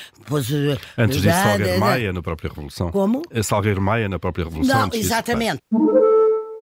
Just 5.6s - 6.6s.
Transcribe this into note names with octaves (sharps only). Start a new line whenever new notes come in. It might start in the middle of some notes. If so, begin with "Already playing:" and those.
A3
D#4
A4
C5
A4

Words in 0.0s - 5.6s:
Depois, uh, antes disso, Salgueiro Maia na própria Revolução. Como? Salgueiro Maia na própria Revolução. Não, exatamente.